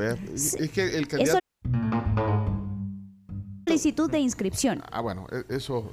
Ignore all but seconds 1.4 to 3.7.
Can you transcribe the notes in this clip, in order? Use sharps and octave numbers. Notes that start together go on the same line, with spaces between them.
B2
A#2
A2
A#2
G#2
A2
G#2
G2
G2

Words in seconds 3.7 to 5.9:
solicitud de inscripción. Ah, bueno, e- eso...